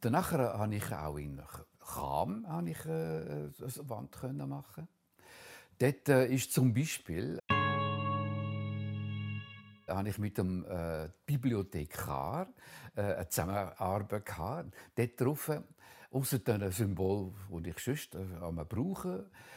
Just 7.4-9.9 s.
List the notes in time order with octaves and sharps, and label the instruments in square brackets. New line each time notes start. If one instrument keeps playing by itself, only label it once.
[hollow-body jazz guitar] G#2 D3 C6 [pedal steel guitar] C#5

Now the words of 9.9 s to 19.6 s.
habe ich mit dem äh, Bibliothekar äh, eine Zusammenarbeit gehabt. Dort drauf, außer dem Symbol, das ich sonst äh, brauche,